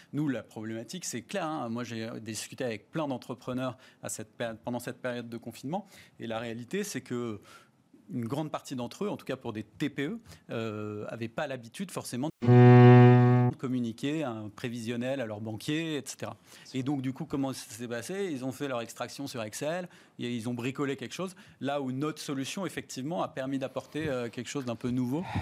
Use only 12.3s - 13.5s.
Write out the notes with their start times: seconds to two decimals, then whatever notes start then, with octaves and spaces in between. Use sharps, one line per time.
12.45 B2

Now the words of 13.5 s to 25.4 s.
de communiquer un prévisionnel à leur banquier, etc. Et donc, du coup, comment ça s'est passé? Ils ont fait leur extraction sur Excel, ils ont bricolé quelque chose, là où notre solution, effectivement, a permis d'apporter euh, quelque chose d'un peu nouveau